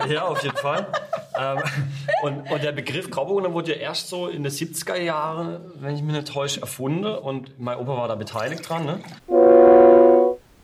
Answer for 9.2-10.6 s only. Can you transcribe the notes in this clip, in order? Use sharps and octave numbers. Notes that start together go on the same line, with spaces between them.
B3 F4 F#4 B4 C#5